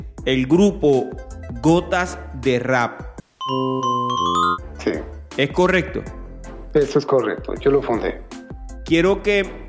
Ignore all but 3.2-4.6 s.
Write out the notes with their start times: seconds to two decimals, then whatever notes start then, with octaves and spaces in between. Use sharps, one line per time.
3.41 C6
3.49 C3 B5
3.82 B2 C6
4.10 C#6
4.17 F2 C6
4.26 D6
4.35 D#6
4.43 F6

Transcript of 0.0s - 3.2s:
el grupo Gotas de Rap.